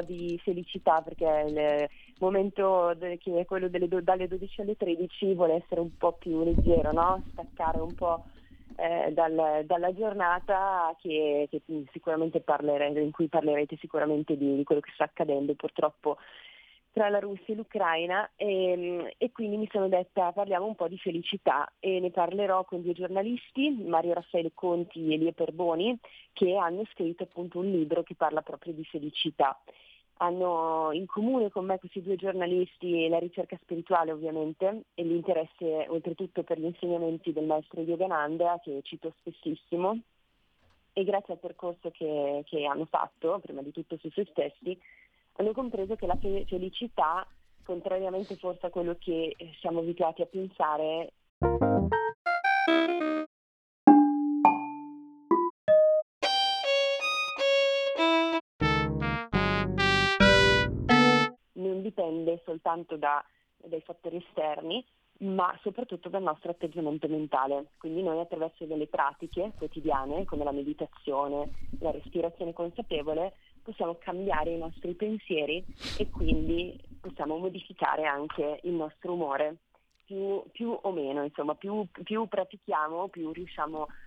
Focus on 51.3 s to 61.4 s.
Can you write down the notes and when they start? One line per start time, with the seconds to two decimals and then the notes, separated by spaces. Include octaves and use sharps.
51.42 C#2 F4 A#4
51.61 G#2 C4 D#4 A#4 F5
51.77 E2 G3
51.92 A4 A#5 G6
52.26 F5
52.44 G5
52.67 E4
52.88 F4
53.00 D#4
53.87 D4
54.45 A5
55.31 F4
55.68 D#5
56.22 G5
56.65 C#5
57.01 D#6
57.38 C#5
57.97 E4
58.61 C#2 D#3 A4
59.01 A#3
59.33 G1 F#3 G#3
59.78 G4
60.20 F1 A#1 G3 B4
60.89 D3 A#3 B3 A4